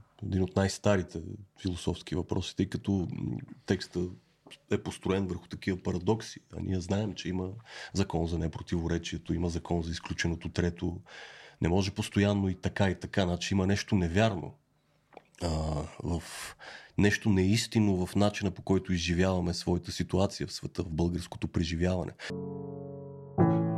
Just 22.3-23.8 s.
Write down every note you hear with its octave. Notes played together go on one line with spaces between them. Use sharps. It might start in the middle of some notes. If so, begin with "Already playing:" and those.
Already playing: F#2 C#3 A3
A2 E3 C#4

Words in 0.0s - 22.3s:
един от най-старите философски въпроси, тъй като текста е построен върху такива парадокси. А ние знаем, че има закон за непротиворечието, има закон за изключеното трето. Не може постоянно и така и така. Значи има нещо невярно. А, в нещо неистинно в начина по който изживяваме своята ситуация в света, в българското преживяване.